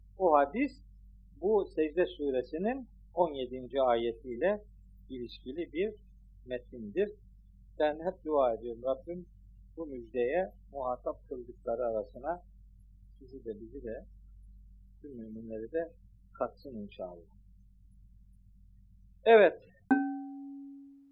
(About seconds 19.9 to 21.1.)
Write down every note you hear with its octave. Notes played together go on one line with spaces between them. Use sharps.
C#4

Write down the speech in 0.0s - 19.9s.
O hadis, bu Secde suresinin 17. ayetiyle ilişkili bir metindir. Ben hep dua ediyorum. Rabbim bu müjdeye muhatap kıldıkları arasına sizi de bizi de tüm müminleri de katsın inşallah. Evet,